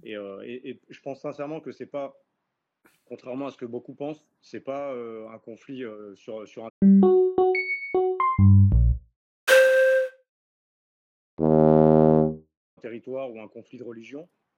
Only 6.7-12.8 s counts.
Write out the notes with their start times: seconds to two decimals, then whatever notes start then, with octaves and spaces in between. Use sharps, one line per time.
6.82 G3
7.03 F#4
7.38 F#4
7.55 C#7
7.94 F#4
8.20 C6
8.38 G2
8.72 A#1
9.48 C5
11.40 D#2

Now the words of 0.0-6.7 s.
Et, et, et, je pense sincèrement que c'est pas contrairement à ce que beaucoup pensent, c'est pas euh, un conflit euh, sur, sur un